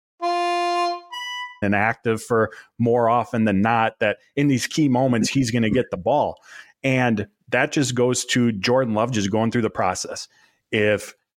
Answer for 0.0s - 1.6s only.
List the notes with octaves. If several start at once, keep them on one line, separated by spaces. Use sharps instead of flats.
F4
B5